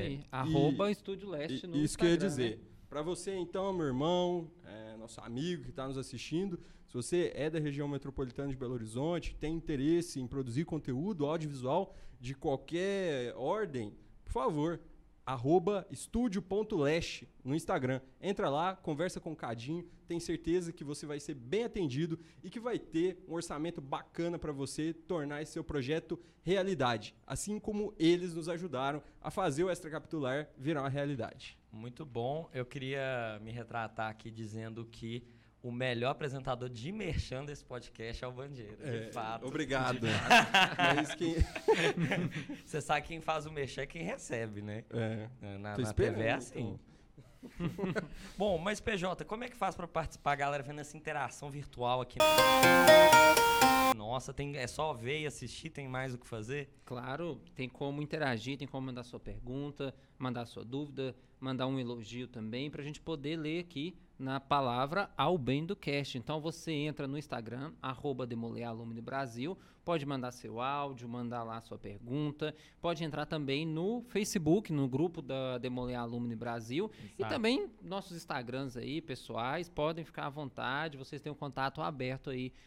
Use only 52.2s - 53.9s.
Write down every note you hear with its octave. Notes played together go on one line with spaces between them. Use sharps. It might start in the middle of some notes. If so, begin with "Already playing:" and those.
Already playing: D#4
C4
F3
D#4
A#4
A#4
C4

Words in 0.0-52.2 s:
aí. Arroba Estúdio Leste E- no Isso que eu ia Instagram, dizer. né? Para você, então, meu irmão, é, nosso amigo que está nos assistindo, se você é da região metropolitana de Belo Horizonte, tem interesse em produzir conteúdo audiovisual de qualquer ordem, por favor, arroba estúdio.leste no Instagram. Entra lá, conversa com o Cadinho, tem certeza que você vai ser bem atendido e que vai ter um orçamento bacana para você tornar esse seu projeto realidade, assim como eles nos ajudaram a fazer o Extra Capitular virar uma realidade. Muito bom. Eu queria me retratar aqui dizendo que o melhor apresentador de merchan desse podcast é o Bandeira. De É, fato. Obrigado. De- Mas quem. Você sabe quem faz o merchan é quem recebe, né? É, Na, na TV é assim. Bom, mas PJ, como é que faz pra participar, galera, vendo essa interação virtual aqui